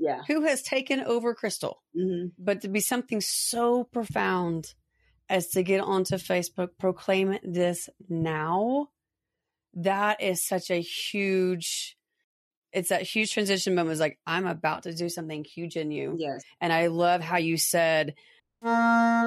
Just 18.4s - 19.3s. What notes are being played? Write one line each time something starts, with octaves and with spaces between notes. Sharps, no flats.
A#3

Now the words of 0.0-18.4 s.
yeah. Who has taken over Crystal? hmm But to be something so profound as to get onto Facebook, proclaim this now, that is such a huge, it's that huge transition moment. It's like, I'm about to do something huge in you. Yes. And I love how you said